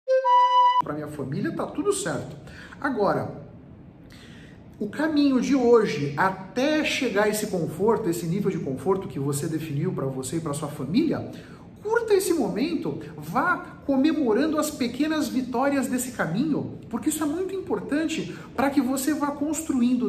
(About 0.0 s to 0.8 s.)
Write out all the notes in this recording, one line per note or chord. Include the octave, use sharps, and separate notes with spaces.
C5
B5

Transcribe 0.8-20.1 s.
para minha família, tá tudo certo. Agora, o caminho de hoje até chegar a esse conforto, esse nível de conforto que você definiu para você e para sua família, curta esse momento, vá comemorando as pequenas vitórias desse caminho, porque isso é muito importante para que você vá construindo